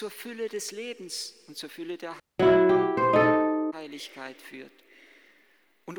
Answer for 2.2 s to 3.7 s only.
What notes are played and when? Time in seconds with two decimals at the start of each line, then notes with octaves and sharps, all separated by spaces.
2.39 F#3 E4
2.69 G4
2.97 C5
3.13 D#4 A4